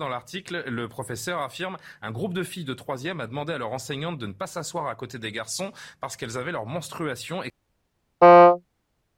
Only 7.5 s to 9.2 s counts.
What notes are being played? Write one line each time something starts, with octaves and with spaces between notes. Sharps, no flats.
F3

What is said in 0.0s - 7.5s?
Dans l'article, le professeur affirme un groupe de filles de troisième a demandé à leur enseignante de ne pas s'asseoir à côté des garçons parce qu'elles avaient leur menstruation et